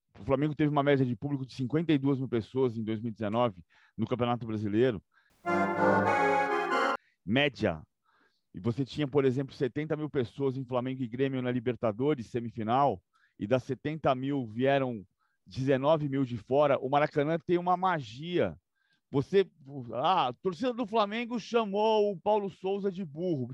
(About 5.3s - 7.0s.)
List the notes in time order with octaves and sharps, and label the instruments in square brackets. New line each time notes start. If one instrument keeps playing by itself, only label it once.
[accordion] G2 F3 G3 F4 F5
G#2 D#3 F3 G3 D4
F3 C#4 G#4 F#5 G#5
F4 G4 G#5 C6
A#3 C4 C#4 C6 F6 F#6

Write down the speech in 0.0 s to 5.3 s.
O Flamengo teve uma média de público de 52 mil pessoas em 2019 no Campeonato Brasileiro,